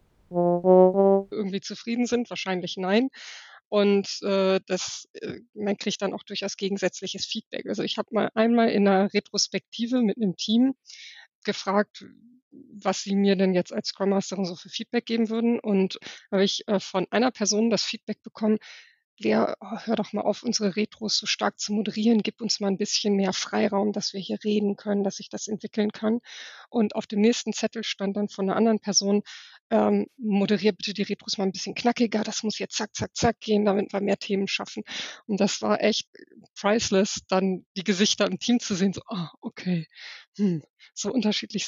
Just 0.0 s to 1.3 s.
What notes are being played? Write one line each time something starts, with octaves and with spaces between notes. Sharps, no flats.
F3
F#3
G3